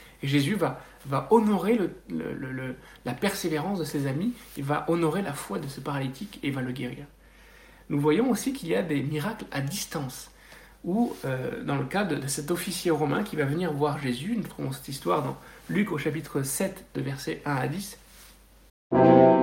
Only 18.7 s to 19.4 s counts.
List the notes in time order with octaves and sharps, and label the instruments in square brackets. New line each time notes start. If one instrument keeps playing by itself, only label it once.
[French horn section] C3 [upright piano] F#3 B3 E4 G4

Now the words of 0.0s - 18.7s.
Et Jésus va, honorer la persévérance de ses amis, il va honorer la foi de ce paralytique et va le guérir. Nous voyons aussi qu'il y a des miracles à distance. ou euh, dans le cas de, cet officier romain qui va venir voir Jésus. Nous trouvons cette histoire dans Luc au chapitre 7 de versets 1 à 10.